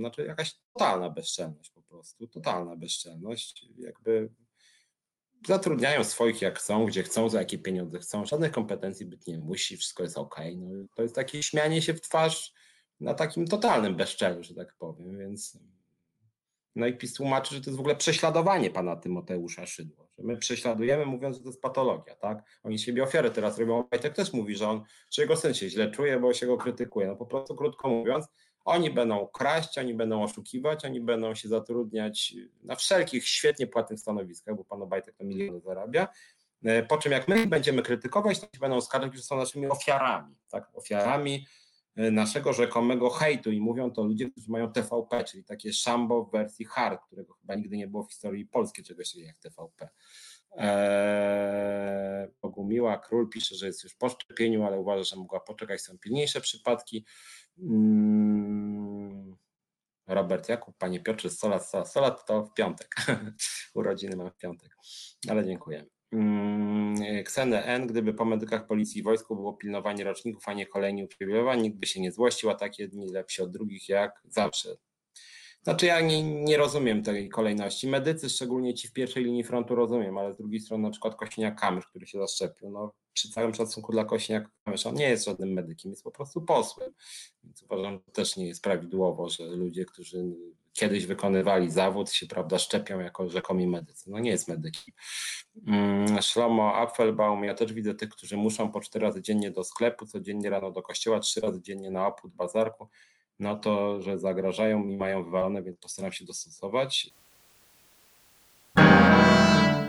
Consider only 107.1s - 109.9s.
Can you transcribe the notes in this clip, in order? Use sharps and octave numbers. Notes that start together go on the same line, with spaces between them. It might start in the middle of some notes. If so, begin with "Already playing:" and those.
F1 C3 D#3 F#3 G#3 A#3 C#4 G#6
B2 E4
D3